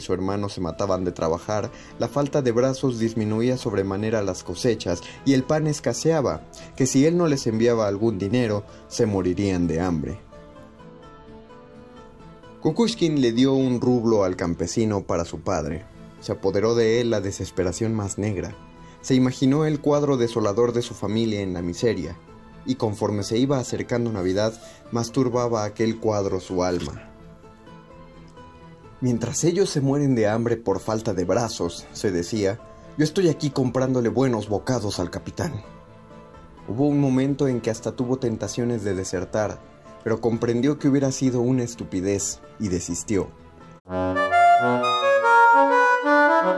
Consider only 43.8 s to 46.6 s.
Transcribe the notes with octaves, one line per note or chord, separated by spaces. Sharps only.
F#2
D5
F5
B2
D#6
C#5
A#4
C#4
B4
D4
E4
F#3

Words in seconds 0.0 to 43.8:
su hermano se mataban de trabajar, la falta de brazos disminuía sobremanera las cosechas y el pan escaseaba, que si él no les enviaba algún dinero, se morirían de hambre. Kukushkin le dio un rublo al campesino para su padre. Se apoderó de él la desesperación más negra. Se imaginó el cuadro desolador de su familia en la miseria, y conforme se iba acercando Navidad, más turbaba aquel cuadro su alma. Mientras ellos se mueren de hambre por falta de brazos, se decía, yo estoy aquí comprándole buenos bocados al capitán. Hubo un momento en que hasta tuvo tentaciones de desertar, pero comprendió que hubiera sido una estupidez y desistió.